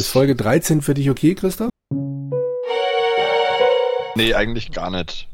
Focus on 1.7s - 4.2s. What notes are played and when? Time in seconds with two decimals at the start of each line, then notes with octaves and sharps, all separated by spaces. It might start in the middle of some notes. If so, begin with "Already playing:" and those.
1.91 C#3
2.32 B4
2.67 A#4 C#5 F#5
3.18 G#4 D5 G5
3.60 B4 C5